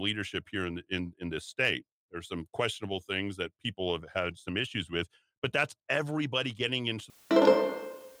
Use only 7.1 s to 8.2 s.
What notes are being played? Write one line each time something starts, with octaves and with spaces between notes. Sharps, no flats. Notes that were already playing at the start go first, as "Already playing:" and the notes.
E4
C5
D4
C5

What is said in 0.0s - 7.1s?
leadership here in, the, in in this state. There's some questionable things that people have had some issues with, but that's everybody getting into